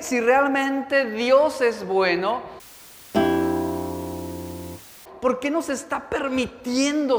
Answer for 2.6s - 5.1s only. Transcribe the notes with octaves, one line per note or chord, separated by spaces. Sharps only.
F2 D4 E4 G4